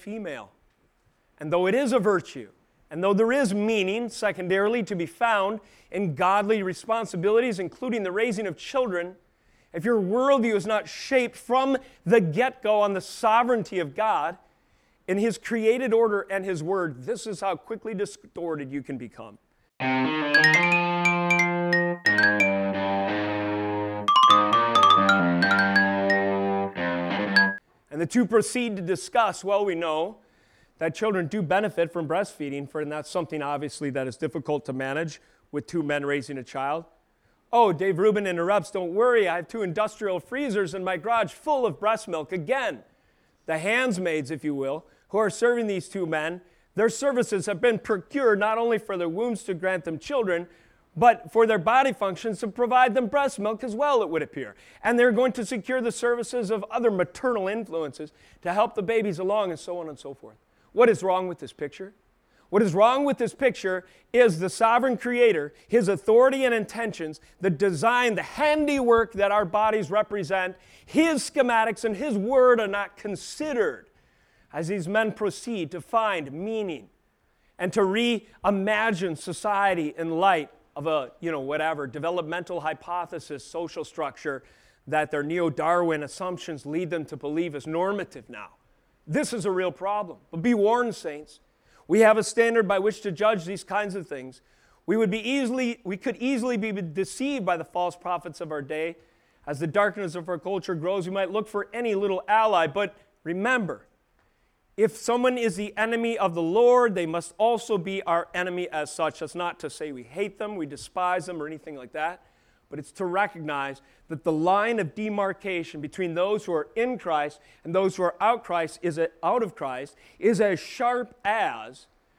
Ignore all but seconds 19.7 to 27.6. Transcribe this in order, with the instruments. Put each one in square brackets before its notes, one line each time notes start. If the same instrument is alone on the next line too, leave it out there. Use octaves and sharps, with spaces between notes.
[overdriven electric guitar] C3
D#3
D3
[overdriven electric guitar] D#3 [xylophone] G#6
[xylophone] A#6
[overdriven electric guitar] F3 [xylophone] C7
[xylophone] D7
D#7
D7
D7
C7
A#6
[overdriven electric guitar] G#2 [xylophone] A#6
[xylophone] G6
G#6
[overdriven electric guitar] G2 [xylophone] D7
[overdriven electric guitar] G2
G#2
[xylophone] D6
C6
D6
[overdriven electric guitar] G#2 [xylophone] D#6
[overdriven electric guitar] A#2 [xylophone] D6
[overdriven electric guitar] G2 [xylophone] D#6
[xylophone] D6
D#6
[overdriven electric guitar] G2
[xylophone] F6
[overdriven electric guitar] F2
[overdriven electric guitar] G2 [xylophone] G6
[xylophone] F6
G6
G#6
A#6
[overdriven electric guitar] F2
G2
G#2
G2
[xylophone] G#6